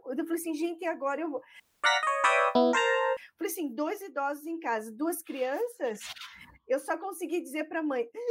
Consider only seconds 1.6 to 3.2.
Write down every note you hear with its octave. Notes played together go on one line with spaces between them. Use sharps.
D5 F5 F#5 A#5 A#6 B6
C#5 D#5
B4 C#5 D5 E5 G5 D#6
B3 E4
A#4 C5 A5 A#5